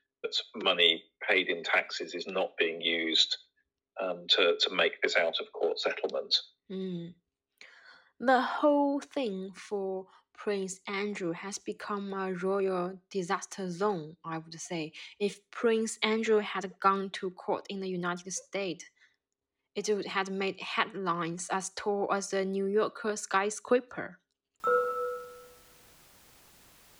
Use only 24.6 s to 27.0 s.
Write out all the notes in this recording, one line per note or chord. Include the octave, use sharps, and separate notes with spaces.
B4 E6